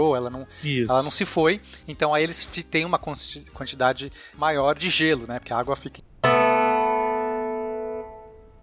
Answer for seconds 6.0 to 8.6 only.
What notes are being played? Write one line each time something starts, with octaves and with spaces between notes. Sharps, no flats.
A3 B3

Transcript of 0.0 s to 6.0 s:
ela não, Isso. ela não se foi. Então aí eles têm uma quanti- quantidade maior de gelo, né? Porque a água fica